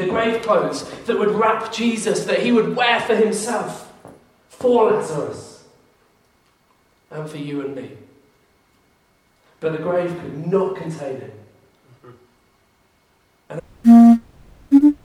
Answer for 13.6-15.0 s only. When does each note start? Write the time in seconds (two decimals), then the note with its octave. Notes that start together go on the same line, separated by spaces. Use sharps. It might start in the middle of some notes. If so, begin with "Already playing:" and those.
13.85 A#3
14.72 C#4
14.82 D4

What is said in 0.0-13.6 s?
the grave clothes that would wrap Jesus, that he would wear for himself, for Lazarus, and for you and me but the grave could not contain him. And